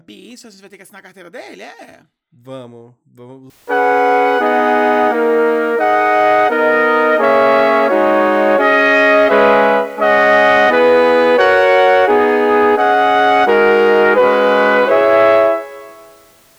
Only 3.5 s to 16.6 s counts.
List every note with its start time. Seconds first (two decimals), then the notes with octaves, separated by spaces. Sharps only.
3.69 C#4 G#4 B4 F#5
4.40 B3 D#4 G#4 D#5 F#5
5.10 A#3 D#4 A#4
5.78 D#4 G#4 D#5 F#5
6.48 B3 D#4 A#4 D#5
7.18 A#3 C#4 G#4 C#5 E5
7.88 G#3 D#4 F#4 C#5
8.58 C#4 G#4 D#5
9.28 G#3 C#4 G#4 B4 E5
9.98 G#3 C#4 G#4 D#5 F#5
10.68 B3 E4 G#4 B4
11.37 F#4 A#4 C#5 F#5
12.07 B3 D#4 G#4
12.77 C#4 G#4 D#5 F#5
13.46 G#3 D#4 F#4 A#4
14.16 G#3 C#4 F#4 B4
14.87 E4 G#4 C#5 E5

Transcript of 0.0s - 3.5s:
Bicho, a gente vai ter que assinar a carteira dele? É. Vamos, vamos.